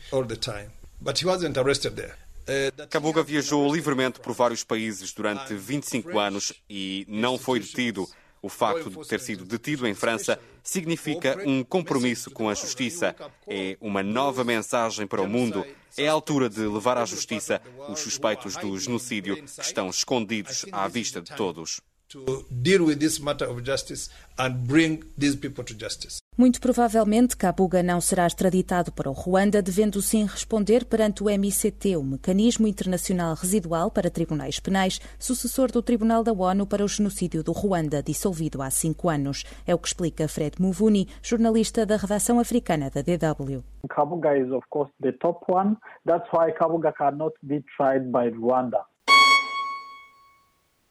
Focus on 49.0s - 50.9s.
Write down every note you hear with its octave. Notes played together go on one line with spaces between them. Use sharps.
C#6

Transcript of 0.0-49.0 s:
all the time, but he wasn't arrested there. Kabuga viajou livremente por vários países durante 25 anos e não foi detido. O facto de ter sido detido em França significa um compromisso com a justiça. É uma nova mensagem para o mundo. É a altura de levar à justiça os suspeitos do genocídio que estão escondidos à vista de todos. To deal with this matter of justice and bring these people to justice. Muito provavelmente, Kabuga não será extraditado para o Ruanda, devendo sim responder perante o MICT, o Mecanismo Internacional Residual para Tribunais Penais, sucessor do Tribunal da ONU para o Genocídio do Ruanda, dissolvido há cinco anos. É o que explica Fred Muvuni, jornalista da redação africana da DW. Kabuga is, of course, the top one. That's why Kabuga cannot be tried by Rwanda.